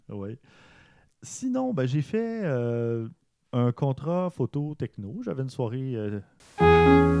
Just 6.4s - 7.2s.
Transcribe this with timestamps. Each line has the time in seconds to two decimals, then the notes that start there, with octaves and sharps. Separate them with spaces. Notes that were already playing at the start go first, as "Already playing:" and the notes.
6.60 E2 G#4
6.86 C#4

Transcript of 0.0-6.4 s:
Oui. Sinon, ben, j'ai fait euh, un contrat photo techno. J'avais une soirée euh,